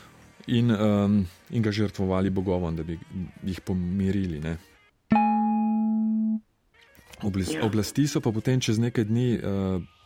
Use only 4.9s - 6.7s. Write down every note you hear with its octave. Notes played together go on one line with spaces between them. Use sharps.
A3 G#5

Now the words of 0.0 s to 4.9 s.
in, um, in ga žrtvovali bogovom, da bi jih pomirili.